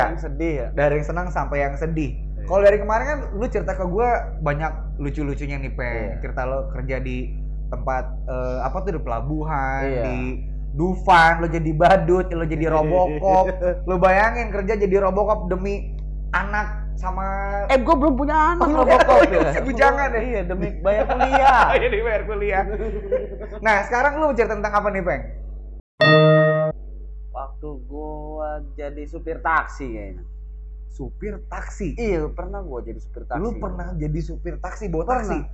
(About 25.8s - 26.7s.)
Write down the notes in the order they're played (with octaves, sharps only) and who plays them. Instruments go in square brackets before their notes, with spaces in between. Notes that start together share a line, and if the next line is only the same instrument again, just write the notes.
[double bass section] D#3 [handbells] D#5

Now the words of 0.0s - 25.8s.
ada yang sedih ya Dari yang senang sampai yang sedih. Iya. Kalau dari kemarin kan lu cerita ke gue banyak lucu-lucunya nih Peng. Iya. Cerita lo kerja di tempat eh, apa tuh di pelabuhan, Iya. di Dufan, lo jadi badut, lo jadi Robocop. lo bayangin kerja jadi Robocop demi anak sama eh gue belum punya anak Oh, Robocop iya, ya gue jangan ya. iya demi bayar kuliah Jadi bayar kuliah. nah, sekarang lu cerita tentang apa nih, Peng?